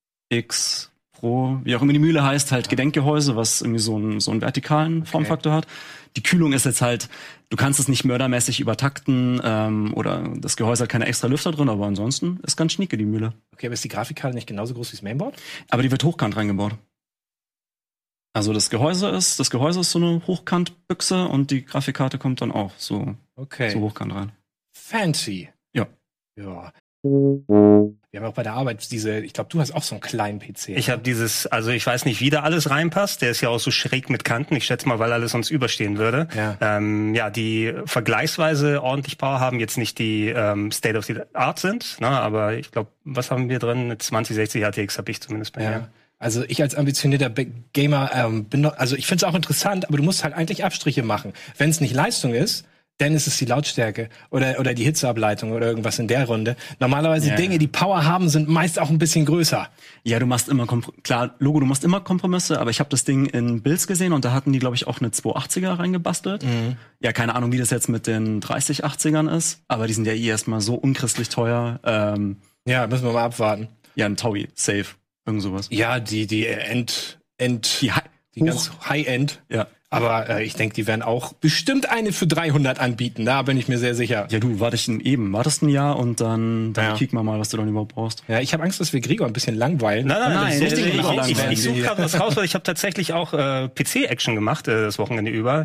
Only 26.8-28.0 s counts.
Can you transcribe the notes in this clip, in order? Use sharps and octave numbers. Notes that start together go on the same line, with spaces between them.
C#3
G#2